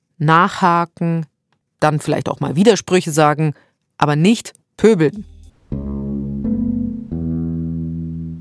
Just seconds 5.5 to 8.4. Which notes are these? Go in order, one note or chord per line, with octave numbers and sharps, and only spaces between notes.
C#2
F#1 A3 B3
E2